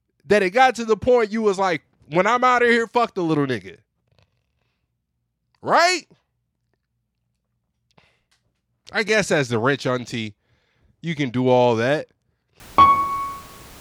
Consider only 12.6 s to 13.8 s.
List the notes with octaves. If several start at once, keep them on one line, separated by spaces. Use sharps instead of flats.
C#6